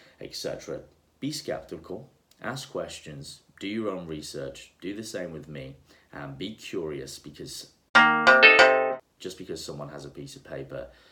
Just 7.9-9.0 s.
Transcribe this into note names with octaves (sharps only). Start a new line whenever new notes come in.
D#3 A#3
C3
D#4 A4
C3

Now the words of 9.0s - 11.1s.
just because someone has a piece of paper